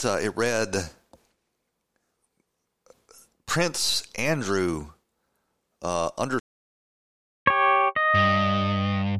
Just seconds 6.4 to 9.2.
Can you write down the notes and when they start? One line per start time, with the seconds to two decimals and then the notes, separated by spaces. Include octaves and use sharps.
7.47 G4 C#5
7.96 D#5
8.14 G2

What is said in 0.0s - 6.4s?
uh, it read Prince Andrew uh, under